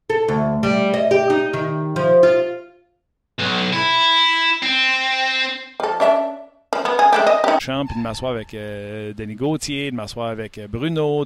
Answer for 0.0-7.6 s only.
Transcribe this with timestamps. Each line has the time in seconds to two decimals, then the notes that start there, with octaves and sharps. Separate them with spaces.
0.10 A4
0.28 D2
0.63 G3
0.94 D#5
1.11 G4
1.30 D#4
1.53 D#3
1.96 F3
2.23 F4
3.38 B1
3.73 E4
4.63 C4
5.80 F3 A4
6.00 C#4 D4 E5
6.73 F3
6.85 B3
6.99 G#4
7.13 G#3 A3 G4
7.27 D#5
7.44 D#4 G4